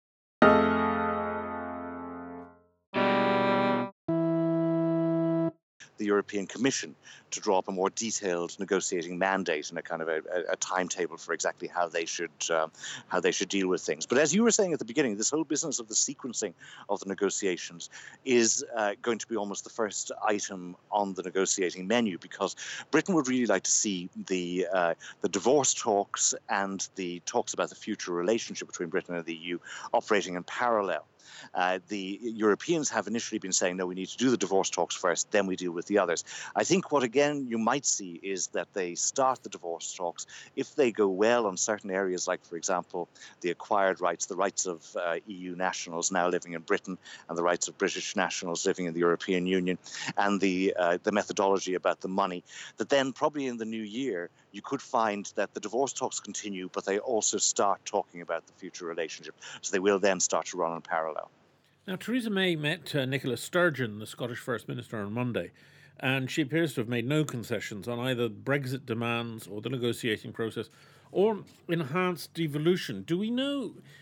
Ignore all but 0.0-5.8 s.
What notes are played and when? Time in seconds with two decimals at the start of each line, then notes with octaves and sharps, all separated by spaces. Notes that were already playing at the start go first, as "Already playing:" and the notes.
0.42 F2 A3 G#4 D#5 F6
2.96 B2 G3 G#3
4.09 E3 E4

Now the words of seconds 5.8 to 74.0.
the European Commission to draw up a more detailed negotiating mandate and a kind of a, a timetable for exactly how they should um, how they should deal with things. But as you were saying at the beginning, this whole business of the sequencing of the negotiations is uh, going to be almost the first item on the negotiating menu because Britain would really like to see the uh, the divorce talks and the talks about the future relationship between Britain and the EU operating in parallel. Uh, the Europeans have initially been saying, no, we need to do the divorce talks first, then we deal with the others. I think what, again, you might see is that they start the divorce talks. If they go well on certain areas, like, for example, the acquired rights, the rights of uh, EU nationals now living in Britain, and the rights of British nationals living in the European Union, and the, uh, the methodology about the money, that then probably in the new year, you could find that the divorce talks continue, but they also start talking about the future relationship. So they will then start to run in parallel. Now, Theresa May met uh, Nicola Sturgeon, the Scottish First Minister, on Monday, and she appears to have made no concessions on either Brexit demands or the negotiating process or enhanced devolution. Do we know